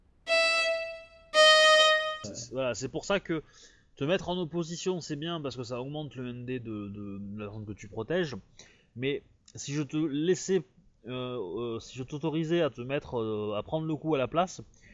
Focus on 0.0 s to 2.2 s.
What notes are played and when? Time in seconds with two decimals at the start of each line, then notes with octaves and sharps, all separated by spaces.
0.29 E5
1.35 D#5